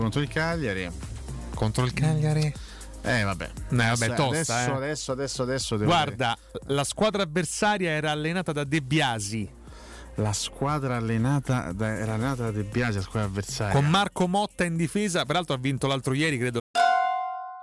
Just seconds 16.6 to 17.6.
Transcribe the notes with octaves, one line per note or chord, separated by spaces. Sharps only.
F5 F#5 C6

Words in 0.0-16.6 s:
contro il Cagliari. Contro il Cagliari? Eh, vabbè. Eh, vabbè, adesso, tosta, adesso, eh. adesso, adesso, adesso devo Guarda, la squadra avversaria era allenata da De Biasi. La squadra allenata da, era allenata da De Biasi, la squadra avversaria. Con Marco Motta in difesa, peraltro ha vinto l'altro ieri, credo,